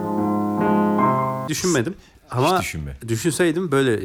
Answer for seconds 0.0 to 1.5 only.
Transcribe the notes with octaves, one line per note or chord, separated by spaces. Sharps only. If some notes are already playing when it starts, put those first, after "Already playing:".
Already playing: G#2 F3 G#3
G#2
F3 G#3
C3 C6
C6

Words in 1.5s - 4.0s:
düşünmedim. Ama Hiç düşünme. düşünseydim böyle